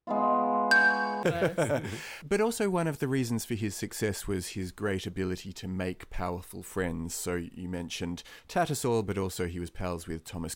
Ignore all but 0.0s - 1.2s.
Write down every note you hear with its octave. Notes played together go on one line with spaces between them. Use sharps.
G#3 B3 F4
C#6 G6